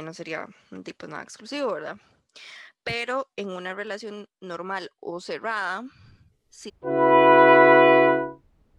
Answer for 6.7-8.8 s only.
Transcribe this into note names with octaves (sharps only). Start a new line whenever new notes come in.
C#3 E4 F#4 B4